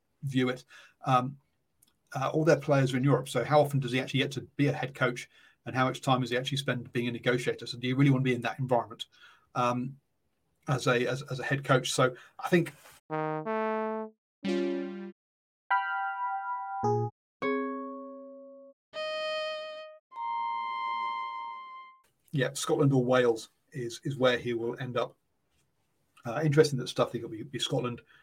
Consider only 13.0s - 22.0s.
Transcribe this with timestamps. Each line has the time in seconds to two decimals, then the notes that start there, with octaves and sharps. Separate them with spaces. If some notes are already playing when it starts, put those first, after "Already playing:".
13.10 D#3
13.46 A3
14.44 G3 C#4 F4
15.70 G5 B5 F6
16.83 A#2 G#4
17.42 C4 G#4 C#5
18.94 D#5
20.16 A#5 C6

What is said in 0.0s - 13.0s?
view it, um, uh, all their players are in Europe. So how often does he actually get to be a head coach, and how much time does he actually spend being a negotiator? So do you really want to be in that environment um, as a as, as a head coach? So I think,